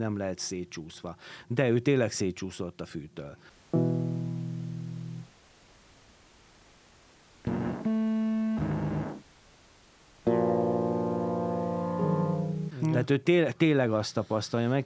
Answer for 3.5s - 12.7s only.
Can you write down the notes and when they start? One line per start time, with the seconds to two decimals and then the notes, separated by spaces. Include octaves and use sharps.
3.74 B2 E3
7.47 F#1 B1 A#2
7.85 A3
8.58 D2 G#2 D#3
10.27 G2 A#2 F3 F#4
11.99 D#3 F#3 G#4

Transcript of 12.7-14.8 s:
Mm. Tehát ő tényleg, tényleg azt tapasztalja meg,